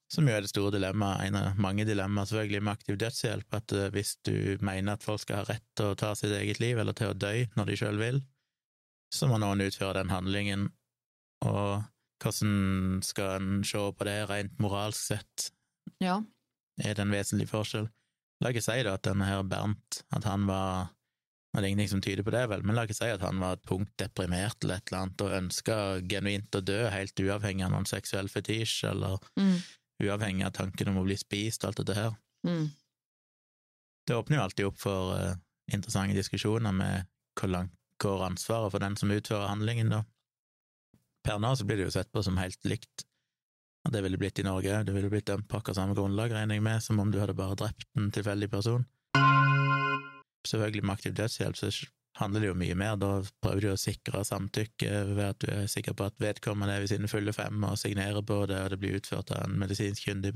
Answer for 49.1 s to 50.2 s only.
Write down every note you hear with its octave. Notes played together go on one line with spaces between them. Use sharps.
C#3 C6 F6 F#6 D#7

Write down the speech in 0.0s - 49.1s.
Som jo er det store dilemmaet, en av mange dilemmaer selvfølgelig med aktiv dødshjelp, at øh, hvis du mener at folk skal ha rett til å ta sitt eget liv, eller til å dø når de sjøl vil, så må noen utføre den handlingen, og hvordan skal en se på det rent moralsk sett? Ja. Er det en vesentlig forskjell? La ikke si da at denne her Bernt, at han var og det er ingenting som tyder på det, vel, men la ikke si at han var tungt deprimert eller et eller annet, og ønska genuint å dø, helt uavhengig av noen seksuell fetisj, eller Mm. Uavhengig av tanken om å bli spist, og alt dette her. Mm. Det åpner jo alltid opp for uh, interessante diskusjoner med hvor langt går ansvaret for den som utfører handlingen, da. Per nå så blir det jo sett på som helt likt. Det ville blitt i Norge òg. Du ville blitt dømt på akkurat samme grunnlag, regner jeg med, som om du hadde bare drept en tilfeldig person.